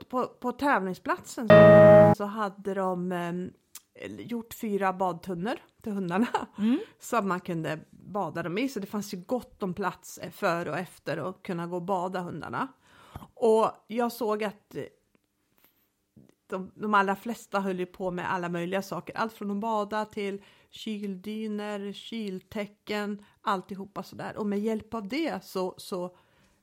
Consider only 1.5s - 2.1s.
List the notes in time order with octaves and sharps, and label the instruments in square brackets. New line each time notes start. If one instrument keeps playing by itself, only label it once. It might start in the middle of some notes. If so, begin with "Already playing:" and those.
Already playing: [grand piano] A2 E3 G#3 [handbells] D#5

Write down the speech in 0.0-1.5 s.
på, på tävlingsplatsen